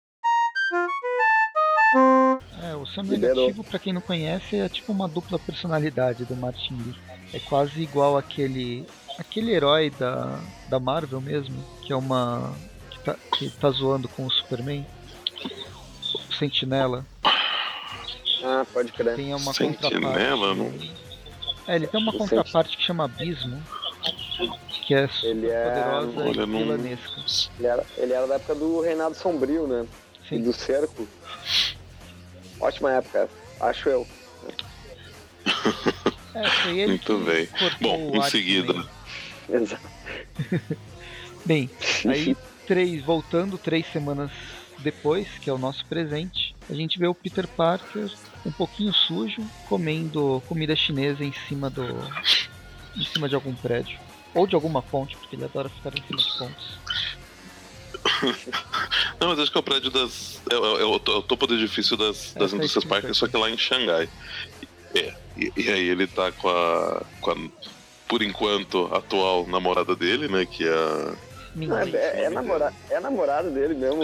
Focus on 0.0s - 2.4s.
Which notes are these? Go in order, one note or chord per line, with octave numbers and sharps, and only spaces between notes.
A#5
G6
F4
C#6
B4
A5
D#5
A5
C4